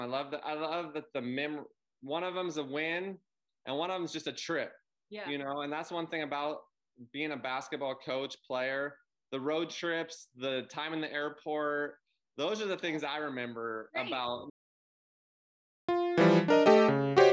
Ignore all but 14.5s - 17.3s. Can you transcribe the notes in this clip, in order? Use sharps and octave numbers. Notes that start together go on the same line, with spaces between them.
F4
E3 F3 G3
D4 A#4 D#5
A3 G4 A4 D#5
C#3
F#4 G4 C5 C#5 D#5